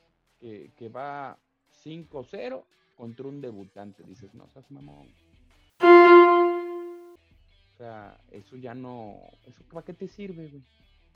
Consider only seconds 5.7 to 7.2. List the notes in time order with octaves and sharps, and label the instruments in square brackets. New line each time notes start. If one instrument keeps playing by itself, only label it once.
[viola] F4